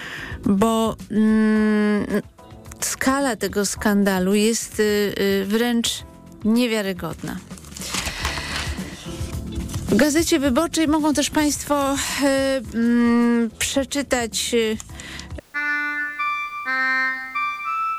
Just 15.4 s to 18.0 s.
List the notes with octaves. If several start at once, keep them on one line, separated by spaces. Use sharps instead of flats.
D4
D6
C4
D6
E6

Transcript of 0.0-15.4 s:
bo mm, skala tego skandalu jest y, y, wręcz niewiarygodna. W Gazecie Wyborczej mogą też Państwo y, mm, przeczytać